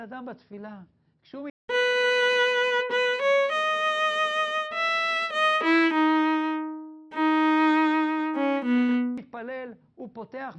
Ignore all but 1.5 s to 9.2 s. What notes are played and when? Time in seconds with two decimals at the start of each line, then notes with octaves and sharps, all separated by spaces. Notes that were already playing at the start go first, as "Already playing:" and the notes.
1.71 B4
2.92 B4
3.22 C#5
3.52 D#5
4.73 E5
5.33 D#5
5.64 E4
5.93 D#4
7.14 D#4
8.35 C#4
8.65 B3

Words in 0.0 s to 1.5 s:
אדם בתפילה, כשהוא